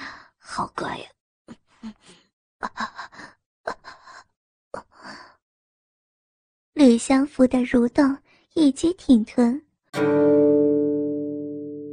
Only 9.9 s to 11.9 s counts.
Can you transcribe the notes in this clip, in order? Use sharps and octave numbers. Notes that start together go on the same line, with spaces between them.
A2 D3 D#3 G3 F#4 G4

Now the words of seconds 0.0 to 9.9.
好乖呀！吕相福的蠕动以及挺臀，